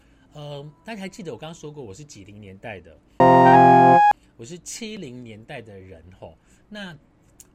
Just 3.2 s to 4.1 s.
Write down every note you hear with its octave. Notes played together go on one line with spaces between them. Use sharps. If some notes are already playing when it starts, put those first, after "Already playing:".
Already playing: C3 F3 A#5
G5
G#5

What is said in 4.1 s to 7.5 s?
我是七零年代的人吼。那